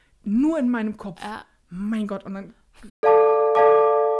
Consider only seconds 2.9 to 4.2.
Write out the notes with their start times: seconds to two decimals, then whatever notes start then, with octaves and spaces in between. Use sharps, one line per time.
3.03 A4 D5 F5 A5 D6
3.55 A4 D5 F5 A5 D6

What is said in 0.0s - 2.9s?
nur in meinem Kopf. Ja. Mein Gott, und dann